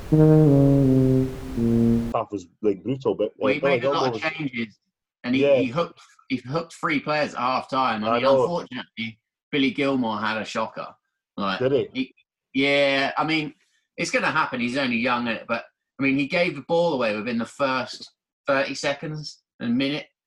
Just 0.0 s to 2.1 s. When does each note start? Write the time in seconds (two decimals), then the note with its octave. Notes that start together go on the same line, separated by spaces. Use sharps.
0.12 D#3
0.48 C#3
0.84 C3
1.57 A#2